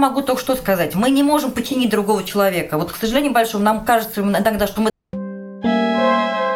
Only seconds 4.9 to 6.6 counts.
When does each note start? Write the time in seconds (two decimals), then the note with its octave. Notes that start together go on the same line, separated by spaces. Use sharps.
5.13 G3 C5
5.64 G3 A3 A#3 C#4 E5 G#5
5.98 C5 C#5